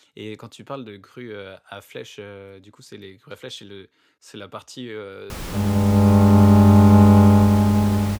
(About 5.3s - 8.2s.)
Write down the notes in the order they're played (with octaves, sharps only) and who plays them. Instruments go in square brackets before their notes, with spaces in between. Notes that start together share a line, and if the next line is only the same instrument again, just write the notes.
[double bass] G2 G#3